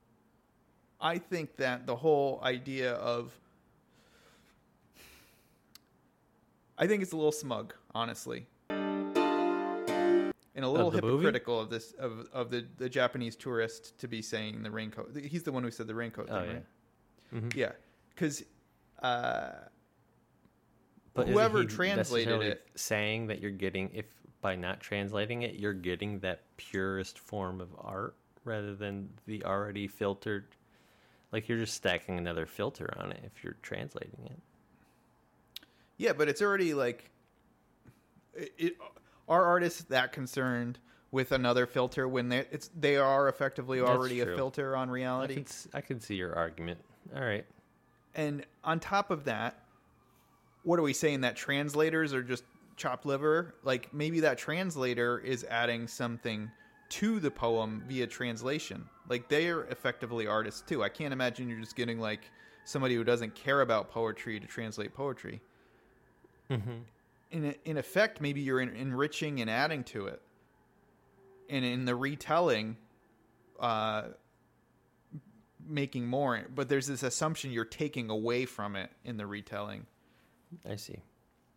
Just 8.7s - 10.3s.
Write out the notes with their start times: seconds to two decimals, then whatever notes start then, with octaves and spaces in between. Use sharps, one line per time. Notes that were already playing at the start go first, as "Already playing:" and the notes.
Already playing: G3 D4 A4 D#5
9.15 G3 D4 F4 A4 D#5
9.87 G3 D4 A4 D#5